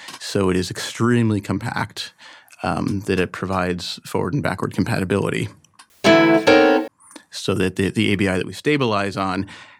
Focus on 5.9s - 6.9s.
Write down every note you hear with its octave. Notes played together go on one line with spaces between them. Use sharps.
D3 E3 F#3 A3 E4
B3 C4 D#4 A4 A#4 C#5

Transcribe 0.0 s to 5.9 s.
so it is extremely compact um, that it provides forward and backward compatibility